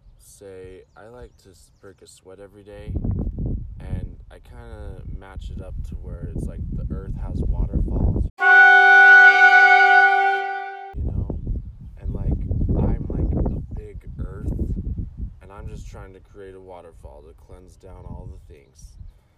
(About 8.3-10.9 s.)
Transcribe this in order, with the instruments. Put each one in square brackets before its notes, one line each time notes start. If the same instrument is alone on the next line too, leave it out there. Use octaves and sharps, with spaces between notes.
[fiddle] G4 [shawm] F#5